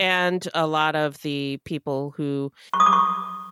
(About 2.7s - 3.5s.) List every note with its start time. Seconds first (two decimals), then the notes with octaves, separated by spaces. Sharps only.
2.74 C#6
2.80 D#6
2.86 D6
2.93 C#6